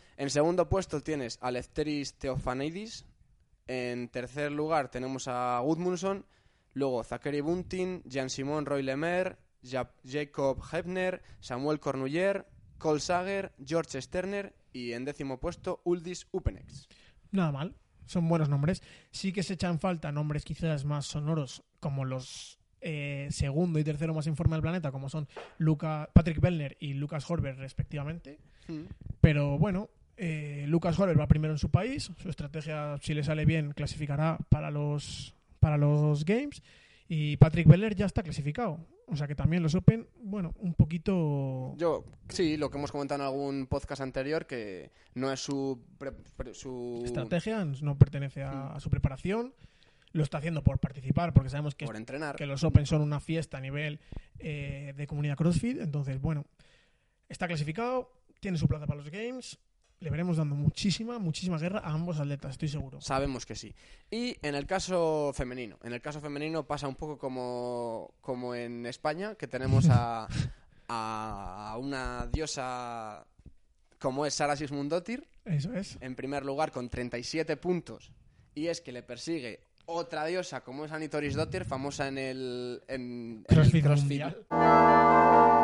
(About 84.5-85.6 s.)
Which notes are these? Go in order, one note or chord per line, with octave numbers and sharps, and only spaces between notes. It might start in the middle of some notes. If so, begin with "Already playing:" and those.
Already playing: E2 E3 A#3 D4
D5
E5
D5
C5
A#4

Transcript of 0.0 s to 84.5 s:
En segundo puesto tienes a Lefteris. En tercer lugar tenemos a Gudmundsson. Luego Zachary Bunting, Jean-Simon Roy Lemaire, Ja- Jacob Hebner, Samuel Cornuller, Cole Sager, George Sterner y en décimo puesto Uldis Upenex. Nada mal, son buenos nombres. Sí que se echan falta nombres quizás más sonoros, como los eh, segundo y tercero más en forma del planeta, como son Luca, Patrick Bellner y Lucas Horber, respectivamente. Pero bueno, eh, Lucas Horber va primero en su país. Su estrategia, si le sale bien, clasificará para los, para los Games. Y Patrick Bellner ya está clasificado. O sea que también los Open, bueno, un poquito. Yo, sí, lo que hemos comentado en algún podcast anterior, que no es su... pre- pre- su estrategia, no pertenece a, a su preparación. Lo está haciendo por participar, porque sabemos que, por entrenar. que los Open son una fiesta a nivel eh, de comunidad CrossFit. Entonces, bueno, está clasificado, tiene su plaza para los Games. Le veremos dando muchísima, muchísima guerra a ambos atletas, estoy seguro. Sabemos que sí. Y en el caso femenino, en el caso femenino pasa un poco como, como en España, que tenemos a, a una diosa como es Sara Sismundotir, Eso es. en primer lugar con 37 puntos. Y es que le persigue otra diosa como es Anitoris Dottir, famosa en el, en, en el CrossFit CrossFit mundial.